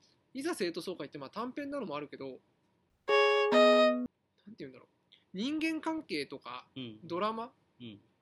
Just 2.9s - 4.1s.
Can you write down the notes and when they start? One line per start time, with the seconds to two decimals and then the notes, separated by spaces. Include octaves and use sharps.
3.09 G#4 C#5
3.52 B3 D#5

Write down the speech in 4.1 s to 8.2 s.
言うんだろう人間関係とかうん。ドラマうん。